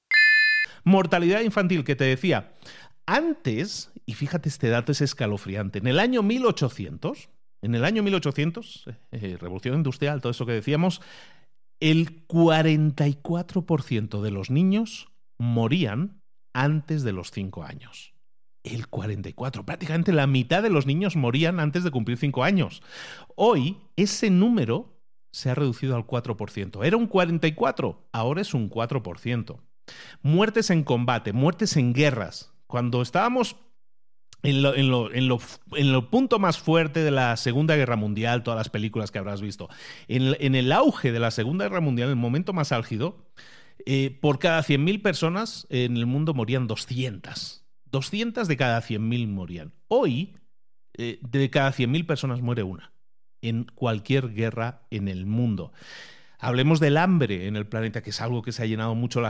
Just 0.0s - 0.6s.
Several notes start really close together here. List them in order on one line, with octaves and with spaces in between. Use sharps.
C7 A6 D#7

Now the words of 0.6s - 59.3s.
Mortalidad infantil, que te decía, antes, y fíjate este dato es escalofriante, en el año 1800, en el año 1800, eh, revolución industrial, todo eso que decíamos, el 44% de los niños morían antes de los 5 años. El 44, prácticamente la mitad de los niños morían antes de cumplir 5 años. Hoy ese número se ha reducido al 4%. Era un 44, ahora es un 4%. Muertes en combate, muertes en guerras, cuando estábamos en lo, en, en, en punto más fuerte de la Segunda Guerra Mundial, todas las películas que habrás visto, en, el auge de la Segunda Guerra Mundial, el momento más álgido, eh, por cada 100.000 personas en el mundo morían 200. 200 de cada 100.000 morían. Hoy, eh, de cada 100.000 personas muere una en cualquier guerra en el mundo. Hablemos del hambre en el planeta, que es algo que se ha llenado mucho la